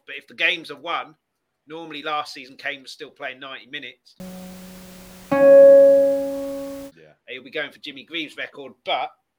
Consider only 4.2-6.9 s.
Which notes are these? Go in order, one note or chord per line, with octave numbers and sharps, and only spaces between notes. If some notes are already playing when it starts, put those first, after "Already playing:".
Already playing: F#3
C#4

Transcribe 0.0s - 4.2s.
But if the games are won, normally last season Kane was still playing 90 minutes.